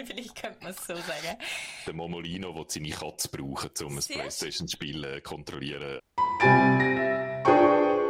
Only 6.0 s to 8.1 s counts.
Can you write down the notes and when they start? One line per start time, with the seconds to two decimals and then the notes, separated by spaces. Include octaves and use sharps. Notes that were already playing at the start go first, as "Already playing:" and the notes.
6.18 B5
6.40 C3 G3 G4 G#5 A6 D7
6.80 A#6
6.96 E5
7.45 D4 G#4 B4 C5 G5 C#6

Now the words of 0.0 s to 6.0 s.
Vielleicht könnte man es so sagen. Der Momolino will seine Katze brauchen, um ein Playstation-Spiel zu äh, kontrollieren.